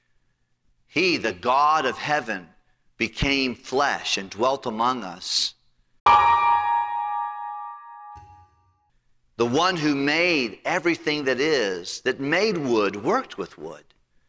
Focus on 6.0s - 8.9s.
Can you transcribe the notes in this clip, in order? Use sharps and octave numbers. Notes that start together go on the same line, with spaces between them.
G#5 A#5 D6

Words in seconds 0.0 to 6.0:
He, the God of heaven, became flesh and dwelt among us.